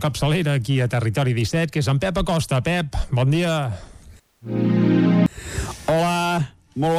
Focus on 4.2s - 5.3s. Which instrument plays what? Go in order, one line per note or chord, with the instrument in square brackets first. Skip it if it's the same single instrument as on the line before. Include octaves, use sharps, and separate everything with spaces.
[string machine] A#2 F3 G#3 C4 D#4